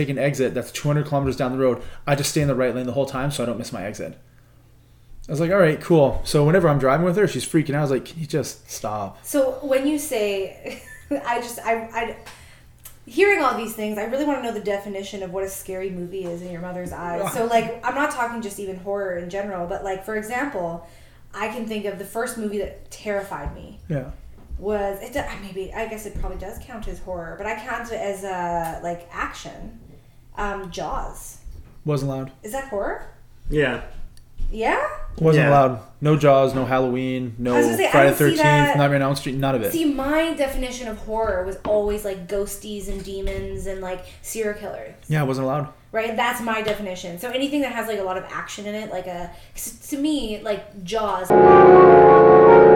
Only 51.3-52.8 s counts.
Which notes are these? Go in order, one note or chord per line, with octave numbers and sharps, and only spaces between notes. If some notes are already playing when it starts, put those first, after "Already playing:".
Already playing: F#2 D3 F3 G#3
G4
F#4
F4
F#4
F#4
A#4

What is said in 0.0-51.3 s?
take an exit that's 200 kilometers down the road, I just stay in the right lane the whole time so I don't miss my exit. I was like, all right, cool. So whenever I'm driving with her, she's freaking out. I was like, can you just stop? So when you say, I just I I hearing all these things, I really want to know the definition of what a scary movie is in your mother's eyes. So like I'm not talking just even horror in general, but like for example, I can think of the first movie that terrified me Yeah. was it maybe I guess it probably does count as horror, but I count it as uh like action. Um, Jaws Wasn't allowed. is that horror? Yeah. Yeah. Wasn't Yeah. allowed. No Jaws, no Halloween, no I was gonna say, Friday don't see Thirteenth, Nightmare on Elm Street, none of it. See, my definition of horror was always like ghosties and demons and like serial killers. yeah, it wasn't allowed. right that's my definition so anything that has like a lot of action in it like a 'cause to me like jaws